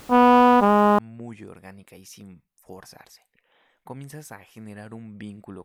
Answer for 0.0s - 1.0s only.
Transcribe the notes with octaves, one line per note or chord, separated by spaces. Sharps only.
B3
G#3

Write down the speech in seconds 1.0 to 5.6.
muy orgánica y sin forzarse. Comienzas a generar un vínculo